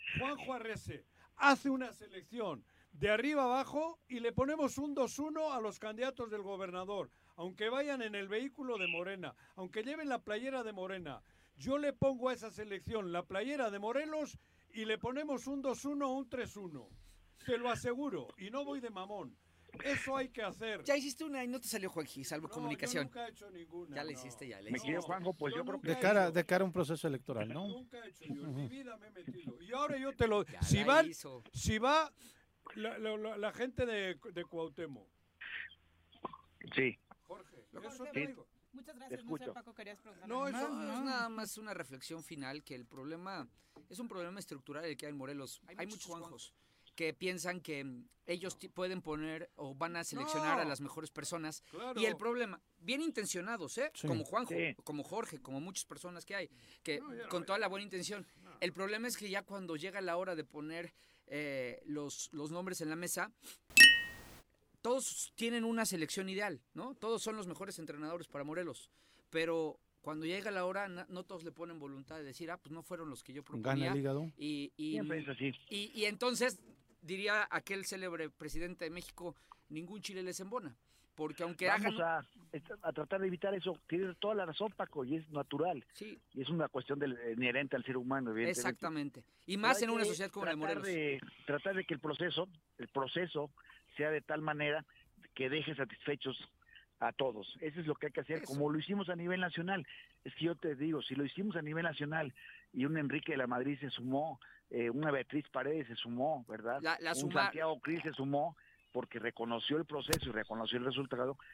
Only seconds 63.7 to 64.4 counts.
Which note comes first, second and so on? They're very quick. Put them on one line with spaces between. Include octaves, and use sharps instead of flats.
E7 A#6 F#7